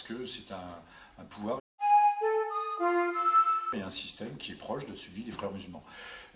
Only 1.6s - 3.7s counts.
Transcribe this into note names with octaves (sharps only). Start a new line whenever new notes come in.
G#5
A4
D#6
F4
E6